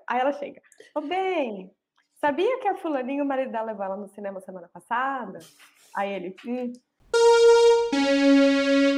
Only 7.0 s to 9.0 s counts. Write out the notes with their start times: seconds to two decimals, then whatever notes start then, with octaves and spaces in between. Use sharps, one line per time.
7.14 A#4
7.92 C#4